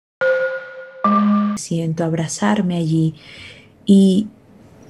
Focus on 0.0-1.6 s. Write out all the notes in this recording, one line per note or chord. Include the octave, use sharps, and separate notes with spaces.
C5
G#3